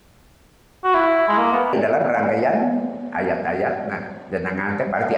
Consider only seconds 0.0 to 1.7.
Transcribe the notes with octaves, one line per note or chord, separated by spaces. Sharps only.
F#4
E4
G#3
A#3
B3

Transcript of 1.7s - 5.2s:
di dalam rangkaian ayat-ayat. Nah, jenengan teh berarti